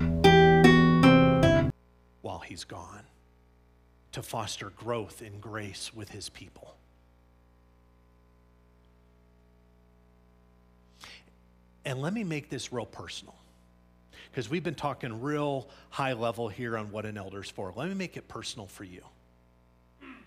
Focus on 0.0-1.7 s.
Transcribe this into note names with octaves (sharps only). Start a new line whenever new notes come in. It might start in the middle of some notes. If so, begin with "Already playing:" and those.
Already playing: E2
E3 G4
B3 F#4
C3 C4
G1 E4